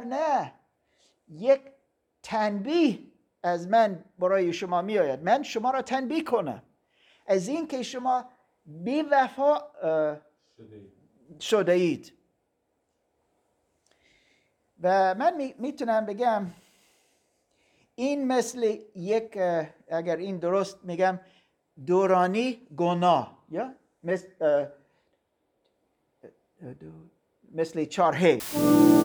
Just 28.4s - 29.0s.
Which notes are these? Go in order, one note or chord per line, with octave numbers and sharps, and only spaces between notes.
B1 A2 E3 D4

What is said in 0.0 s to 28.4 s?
نه یک تنبیه از من برای شما می آید من شما را تنبیه کنم. از اینکه شما بی وفا شده ای. شده اید و من می‌تونم بگم این مثل یک اگر این درست میگم دورانی گناه یا مثل مثل چارهه